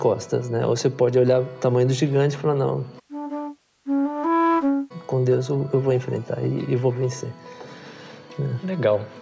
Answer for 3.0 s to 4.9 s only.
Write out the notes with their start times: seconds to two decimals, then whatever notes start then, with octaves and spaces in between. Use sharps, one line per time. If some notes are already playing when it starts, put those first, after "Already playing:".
3.10 D4
3.29 D4
3.86 C#4
4.05 D4
4.24 E4
4.61 C#4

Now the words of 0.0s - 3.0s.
costas, né? Ou você pode olhar o tamanho do gigante e falar, não,